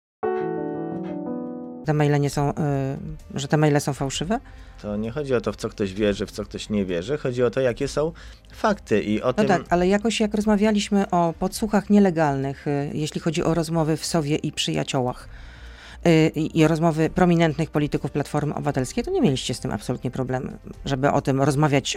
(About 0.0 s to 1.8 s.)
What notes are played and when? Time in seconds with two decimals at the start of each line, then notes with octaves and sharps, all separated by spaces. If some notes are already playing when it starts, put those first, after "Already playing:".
0.23 A3 F#4
0.40 E3
0.57 D4
0.75 E3
0.92 F#3
1.09 D4
1.26 B3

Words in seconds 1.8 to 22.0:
te maile nie są, że te maile są fałszywe? To nie chodzi o to, w co ktoś wierzy, w co ktoś nie wierzy. Chodzi o to, jakie są fakty i o No tym... tak, ale jakoś jak rozmawialiśmy o podsłuchach nielegalnych, y, jeśli chodzi o rozmowy w Sowie i przyjaciołach y, i rozmowy prominentnych polityków Platformy Obywatelskiej, to nie mieliście z tym absolutnie problemu, żeby o tym rozmawiać